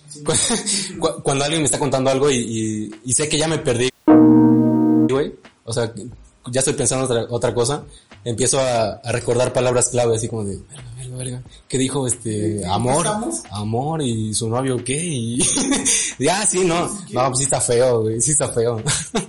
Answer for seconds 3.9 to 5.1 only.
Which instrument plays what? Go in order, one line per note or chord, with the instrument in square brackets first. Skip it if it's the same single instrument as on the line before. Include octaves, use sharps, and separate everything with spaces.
[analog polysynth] B2 A#3 D#4